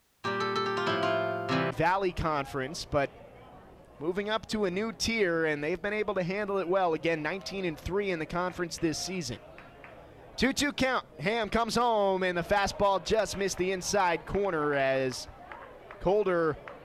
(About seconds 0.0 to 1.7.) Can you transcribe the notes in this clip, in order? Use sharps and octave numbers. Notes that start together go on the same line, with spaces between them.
A#2 G3 G4
A4
A4
G4
F4
A2 F3 E4
F4
C3 E3 G3